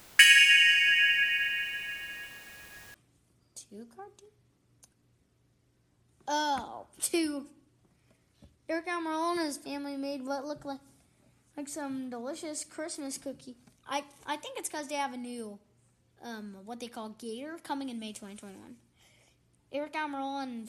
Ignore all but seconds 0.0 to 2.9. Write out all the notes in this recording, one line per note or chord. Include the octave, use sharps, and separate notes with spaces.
G#6 A#6 C#7 D#7 F7 F#7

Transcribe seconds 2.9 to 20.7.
two car team. Oh, two. Eric Almirola and his family made what looked like like some delicious Christmas cookie. I I think it's because they have a new um what they call Gator coming in May 2021. Eric Almirola and